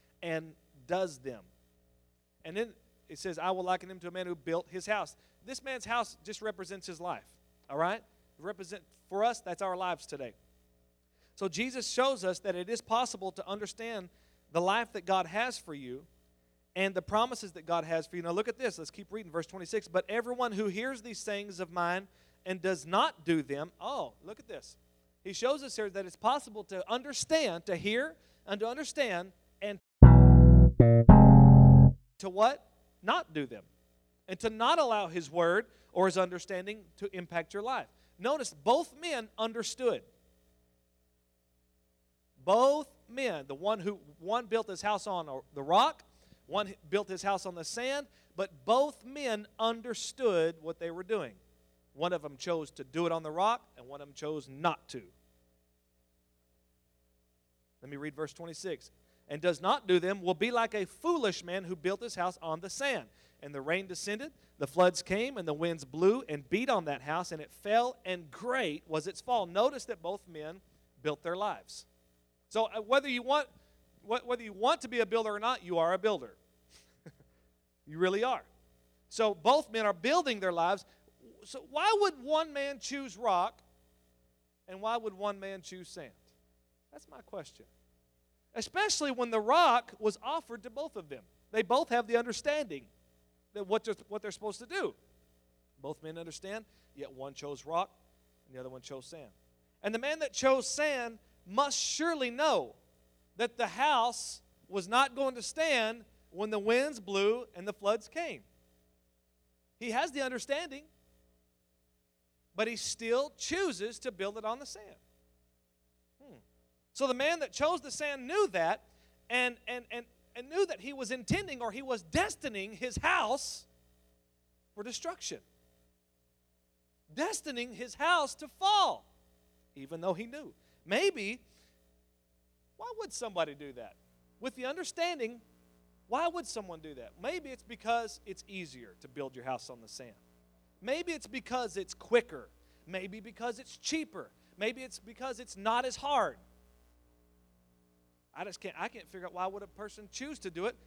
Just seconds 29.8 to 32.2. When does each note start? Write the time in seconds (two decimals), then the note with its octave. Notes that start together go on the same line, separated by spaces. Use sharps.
30.02 B1 B2 E3
30.80 A#2
31.08 F1 C3 G#3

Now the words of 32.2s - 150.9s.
to what? Not do them. And to not allow his word or his understanding to impact your life. Notice both men understood. Both men, the one who one built his house on the rock, one built his house on the sand, but both men understood what they were doing. One of them chose to do it on the rock, and one of them chose not to. Let me read verse 26. And does not do them will be like a foolish man who built his house on the sand. And the rain descended, the floods came, and the winds blew and beat on that house, and it fell, and great was its fall. Notice that both men built their lives. So uh, whether you want whether you want to be a builder or not, you are a builder. you really are. So both men are building their lives. So why would one man choose rock and why would one man choose sand? That's my question. Especially when the rock was offered to both of them. They both have the understanding that what they're, what they're supposed to do. Both men understand, yet one chose rock and the other one chose sand. And the man that chose sand must surely know that the house was not going to stand when the winds blew and the floods came. He has the understanding, but he still chooses to build it on the sand. So the man that chose the sand knew that and, and, and, and knew that he was intending or he was destining his house for destruction, destining his house to fall, even though he knew. Maybe, why would somebody do that? With the understanding why would someone do that? Maybe it's because it's easier to build your house on the sand. Maybe it's because it's quicker. Maybe because it's cheaper. Maybe it's because it's not as hard. I just can't I can't figure out why would a person choose to do it,